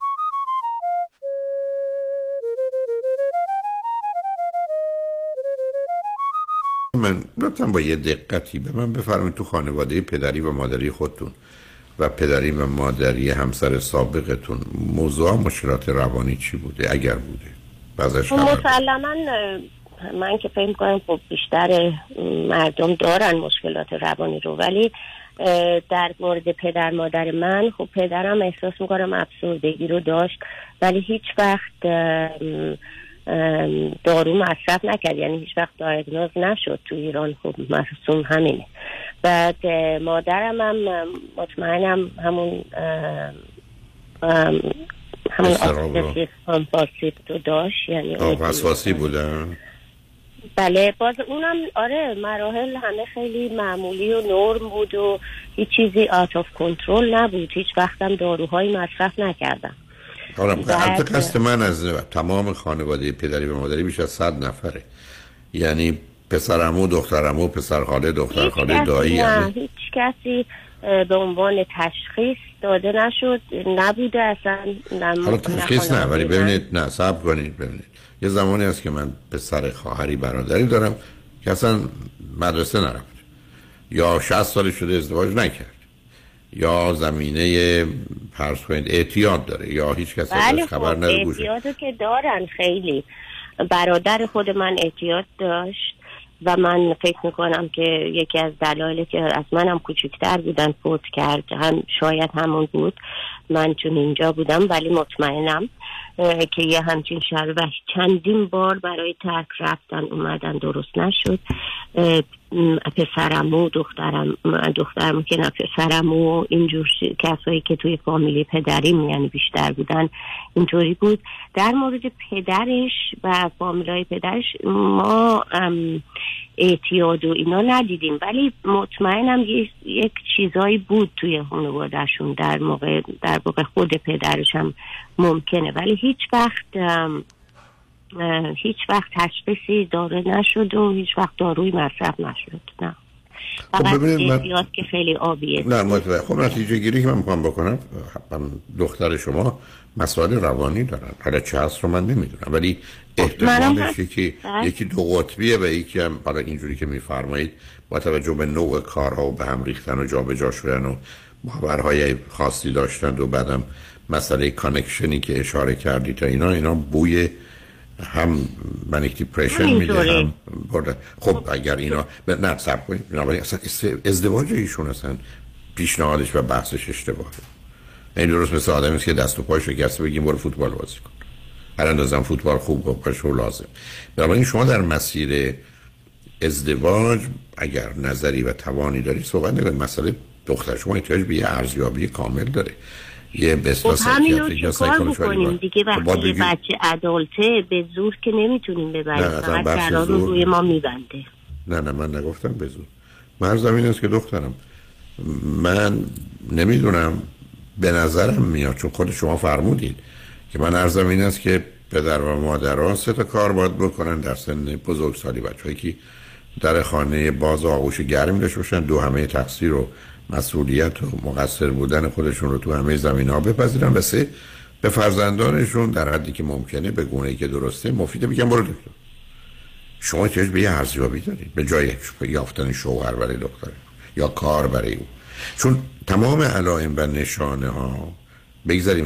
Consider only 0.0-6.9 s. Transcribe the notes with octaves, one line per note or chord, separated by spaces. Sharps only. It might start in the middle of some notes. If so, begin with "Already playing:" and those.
C#6
D#6
C#6
C6
A#5
F5
C#5
A#4
C5
C5
A#4
C5
C#5
F5
G5
G#5
A#5
G#5
F5
G5
F5
F5
D#5
C5
C#5
C5
C#5
F5
G#5
C#6
D#6
D#6
C#6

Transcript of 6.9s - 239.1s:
من لطفا با یه دقتی به من بفرمایید. تو خانواده پدری و مادری خودتون. و پدری و مادری همسر سابقتون موضوع مشکلات روانی چی بوده؟ اگر بوده. مسلما من که فکر کنم خب بیشتر مردم دارن مشکلات روانی رو ولی در مورد پدر مادر من خب پدرم احساس می‌کنم افسردگی رو داشت ولی هیچ وقت دارو مصرف نکرد یعنی هیچ وقت دایگنوز نشد تو ایران. خب مرسوم همینه. بعد مادرم هم مطمئنم همون همون آسیب تو داشت یعنی وسواسی بودن بله باز اونم آره مراحل همه خیلی معمولی و نرم بود و هیچ چیزی آت آف کنترل نبود. هیچ وقتم داروهایی مصرف نکردم. حالا البته قصد من از تمام خانواده پدری و مادری بیش از صد نفره. یعنی پسرمو دخترمو پسر خاله دختر خاله دایی نه. هیچ کسی به عنوان تشخیص داده نشد نبوده اصلا حالا تشخیص نه ولی ببینید نه سب کنید ببینید. یه زمانی هست که من پسر خواهری برادری دارم که اصلا مدرسه نرفت. یا 60 سال شده ازدواج نکرد یا زمینه پرس کنید اعتیاد داره یا هیچ کس بله خبر خب اعتیادو که دارن خیلی. برادر خود من اعتیاد داشت. و من فکر می‌کنم که یکی از دلایلی که از منم کوچکتر بودن فوت کرد هم شاید همون بود. من چون اینجا بودم ولی مطمئنم که یه همچین شهر و چندین بار برای ترک رفتن اومدن درست نشد. پسرمو دخترم دخترم که نه پسرمو اینجور کسایی که توی فامیلی پدریم یعنی بیشتر بودن اینطوری بود. در مورد پدرش و فامیلای پدرش ما اعتیاد و اینا ندیدیم. ولی مطمئنم یک چیزایی بود توی خانوادهشون در موقع در موقع خود پدرش هم ممکنه. ولی هیچ وقت هیچ وقت تشخیصی داره نشد و هیچ وقت داروی مصرف نشد. نه. خب ببینید من... که خیلی آبیه. نه متوجه خب نتیجه گیری که من می‌خوام بکنم من دختر شما مسائل روانی دارن. حالا چه هست رو من نمی‌دونم ولی خب، احتمالش یکی بله. یکی دو قطبیه و یکی هم حالا اینجوری که میفرمایید با توجه به نوع کارها و به هم ریختن و جابجا شدن و باورهای خاصی داشتن و بعدم مسئله کانکشنی که اشاره کردی تا اینا اینا بوی هم منیک دیپریشن میده هم برده خب اگر اینا نه سب بنابراین اصلا ازدواج ایشون اصلا پیشنهادش و بحثش اشتباهه. این درست مثل آدمی که دست و پای شکسته بگیم برو فوتبال بازی کن. هر اندازم فوتبال خوب و پشو لازم. بنابراین شما در مسیر ازدواج اگر نظری و توانی داری صحبت نکنید. مسئله دختر شما احتیاج به یه ارزیابی کامل داره. یه خب همین رو کار بکنیم؟ دیگه خب وقتی بچه ادالته به زور که نمی‌تونیم ببریم فقط رو روی ما میبنده. نه نه من نگفتم به زور. مرز این است که دخترم من نمی‌دونم به نظرم میاد چون خود شما فرمودید که من ارزم این است که پدر و مادر ها سه تا کار باید بکنن در سن بزرگسالی. بچه که در خانه باز آغوش گرم داشته باشن دو همه تقصیر رو مسئولیت و مقصر بودن خودشون رو تو همه زمین ها بپذیرن و سه به فرزندانشون در حدی که ممکنه به گونه که درسته مفیده بگن برو دکتر. شما چه به یه ارزیابی دارید؟ به جای یافتن شوهر برای دختر یا کار برای او. چون تمام علائم و نشانه ها بگذاریم